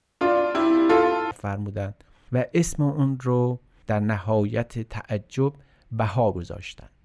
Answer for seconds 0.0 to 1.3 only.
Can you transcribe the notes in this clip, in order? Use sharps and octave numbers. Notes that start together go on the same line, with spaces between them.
D4 F4
E4 G4
F4 A4